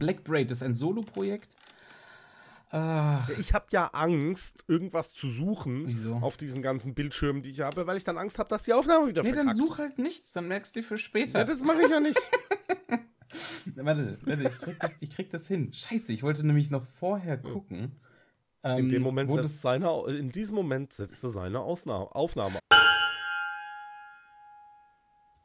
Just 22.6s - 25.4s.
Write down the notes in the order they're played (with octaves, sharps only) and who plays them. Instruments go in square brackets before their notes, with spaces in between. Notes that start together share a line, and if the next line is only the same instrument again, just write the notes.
[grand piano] G#5 F6 G6 F7 F#7